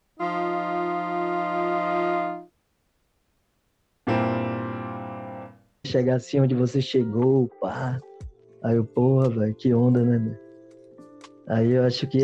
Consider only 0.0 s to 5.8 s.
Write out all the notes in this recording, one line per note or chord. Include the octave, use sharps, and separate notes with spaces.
F3 D#4 F4 D#5
G2 A#2 G3 A#3 C4 E4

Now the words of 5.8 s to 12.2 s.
chegar assim onde você chegou, pá. Aí eu, porra, velho, que onda, né? Aí eu acho que